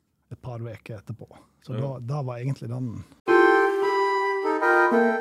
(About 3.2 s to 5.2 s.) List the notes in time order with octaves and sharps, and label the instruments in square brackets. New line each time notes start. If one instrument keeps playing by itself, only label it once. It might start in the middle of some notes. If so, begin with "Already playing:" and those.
[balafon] E4 F4 [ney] G4 [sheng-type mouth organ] A4 G5 C6
[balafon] G#4 [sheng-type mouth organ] B5
[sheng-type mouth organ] D#4 A4
[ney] F4 [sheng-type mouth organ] A#4 D#5 G5 [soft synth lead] B5
[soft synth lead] A#3 [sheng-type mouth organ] A4 G5 [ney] E5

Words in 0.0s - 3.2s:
et par uker etterpå. Så ja. da, da, var egentlig den